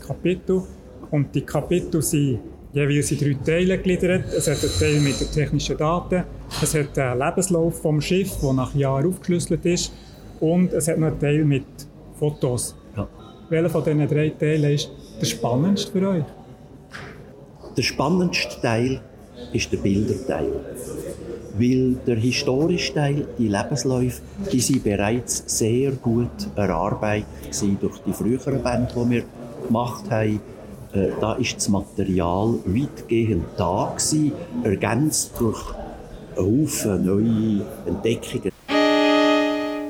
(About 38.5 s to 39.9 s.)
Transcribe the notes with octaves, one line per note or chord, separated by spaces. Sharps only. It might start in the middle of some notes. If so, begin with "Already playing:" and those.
D4 G#4 D#5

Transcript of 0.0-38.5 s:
Kapitel. Und die Kapitel sind jeweils in drei Teile gegliedert. Es hat einen Teil mit den technischen Daten, es hat einen Lebenslauf vom Schiff, der nach Jahren aufgeschlüsselt ist, und es hat noch einen Teil mit Fotos. Ja. Welcher von diesen drei Teilen ist der spannendste für euch? Der spannendste Teil ist der Bilderteil. Weil der historische Teil, die Lebensläufe, die sind bereits sehr gut erarbeitet durch die früheren Bände, die wir gemacht haben äh, da ist das Material weitgehend da gewesen, ergänzt durch einen Haufen neue Entdeckungen,